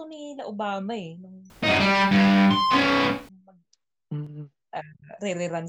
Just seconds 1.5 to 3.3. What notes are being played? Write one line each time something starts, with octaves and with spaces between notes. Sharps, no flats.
F#2 D#4
G3
G2
C6
B3 C#4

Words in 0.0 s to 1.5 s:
ni na Obama eh, nung